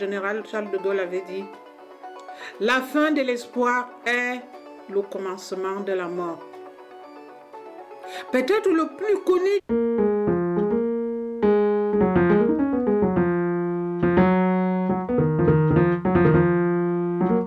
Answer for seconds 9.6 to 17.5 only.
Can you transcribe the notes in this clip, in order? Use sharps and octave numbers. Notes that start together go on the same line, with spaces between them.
A#3
G#3
F3
G#3
A#3
G#3
G#3
F#3
F3
G#3
A#3
D#4
C#4
B3
G#3
F#3
F3
F3
F#3
F#3
B3
D#3
F3
D#3
D#3
F3
F#3
F3
D#3
F3
F#3
A#3